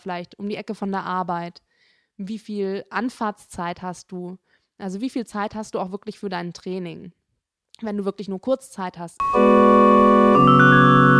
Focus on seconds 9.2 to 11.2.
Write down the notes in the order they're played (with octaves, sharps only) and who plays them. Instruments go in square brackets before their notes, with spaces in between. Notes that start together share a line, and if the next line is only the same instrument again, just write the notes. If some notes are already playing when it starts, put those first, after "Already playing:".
Already playing: [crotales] C#6
[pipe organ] G#3 B3 F#4 B4 D5
[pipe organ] C#3 F#3 B3 [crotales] D6
[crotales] E6
F#6
G#6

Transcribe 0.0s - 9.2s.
vielleicht um die Ecke von der Arbeit? Wie viel Anfahrtszeit hast du? Also wie viel Zeit hast du auch wirklich für dein Training? Wenn du wirklich nur Kurzzeit hast,